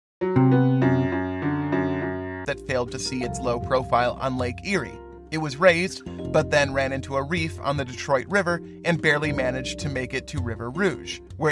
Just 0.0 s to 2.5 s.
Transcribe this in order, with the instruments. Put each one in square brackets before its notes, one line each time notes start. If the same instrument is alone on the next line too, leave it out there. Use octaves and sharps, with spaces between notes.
[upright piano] F#3
[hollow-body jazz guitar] C3
[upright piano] B3
F#2
F#2
D3
F#2
F#2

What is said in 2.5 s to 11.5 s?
that failed to see its low profile on Lake Erie. It was raised, but then ran into a reef on the Detroit River and barely managed to make it to River Rouge, where